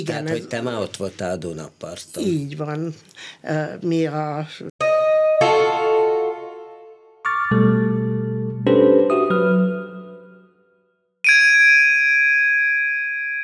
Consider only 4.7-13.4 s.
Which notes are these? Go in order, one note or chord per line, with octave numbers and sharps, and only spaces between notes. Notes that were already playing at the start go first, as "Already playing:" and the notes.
D#5
F4 F#4 A4
C#6 D6 F6 A6
B2 G3 A3 A4
C#4 D4 G4 A4 B4 C5
F#4 G4 E5 D#6
F#3 B4 F6
G#6 D7 D#7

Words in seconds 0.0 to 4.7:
Tehát, ez- hogy te már ott voltál a Dunaparton. Így van. Mi a